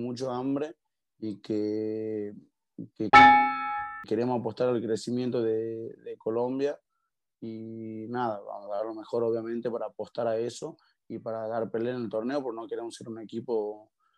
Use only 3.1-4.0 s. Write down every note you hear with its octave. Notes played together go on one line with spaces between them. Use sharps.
G#5 E6 A6 C#7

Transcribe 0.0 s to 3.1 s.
mucho hambre y que, que,